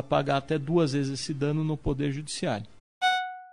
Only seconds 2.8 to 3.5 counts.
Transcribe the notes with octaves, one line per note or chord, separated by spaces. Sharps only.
F#5